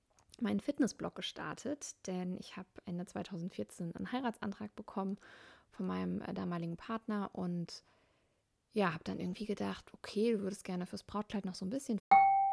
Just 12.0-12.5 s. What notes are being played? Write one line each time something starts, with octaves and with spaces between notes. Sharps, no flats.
G5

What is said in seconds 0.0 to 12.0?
meinen Fitnessblog gestartet, denn ich habe Ende 2014 einen Heiratsantrag bekommen von meinem äh, damaligen Partner und ja, habe dann irgendwie gedacht, okay, du würdest gerne fürs Brautkleid noch so ein bisschen